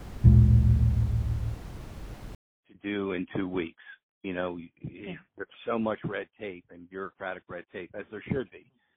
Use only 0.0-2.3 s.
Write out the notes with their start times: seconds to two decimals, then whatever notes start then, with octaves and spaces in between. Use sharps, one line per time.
0.24 A1 D2 A#2 G#3